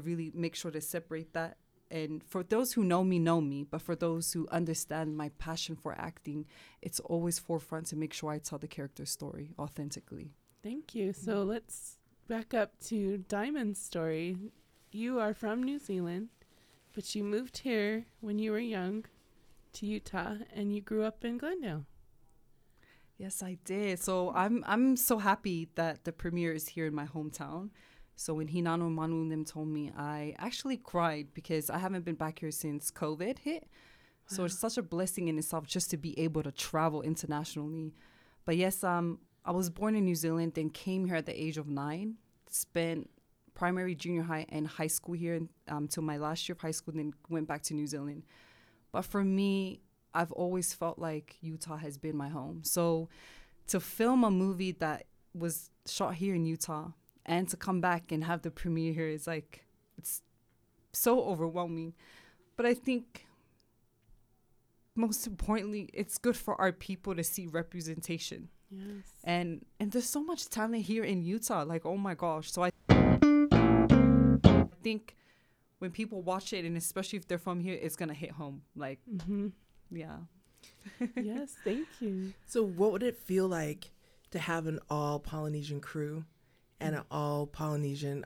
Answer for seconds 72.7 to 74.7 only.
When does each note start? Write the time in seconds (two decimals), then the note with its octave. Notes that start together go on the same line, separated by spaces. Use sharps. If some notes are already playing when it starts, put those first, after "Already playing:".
72.89 F1 B1 F2 G#2
73.22 D4
73.51 A1 A#2 E3
73.89 C#2 A#3 C4
74.44 A1 F2 C3 G#3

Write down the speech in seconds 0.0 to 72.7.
really make sure to separate that. And for those who know me, know me, but for those who understand my passion for acting, it's always forefront to make sure I tell the character's story authentically. Thank you. So let's back up to Diamond's story. You are from New Zealand, but you moved here when you were young to Utah and you grew up in Glendale. Yes, I did. So I'm I'm so happy that the premiere is here in my hometown. So when Hinano Manu and them told me, I actually cried because I haven't been back here since COVID hit. So it's such a blessing in itself just to be able to travel internationally. But yes, um, I was born in New Zealand, then came here at the age of nine. Spent primary, junior high, and high school here um, till my last year of high school, then went back to New Zealand. But for me, I've always felt like Utah has been my home. So to film a movie that was shot here in Utah and to come back and have the premiere here is like it's so overwhelming. But I think most importantly, it's good for our people to see representation. Yes. And and there's so much talent here in Utah. Like, oh my gosh. So I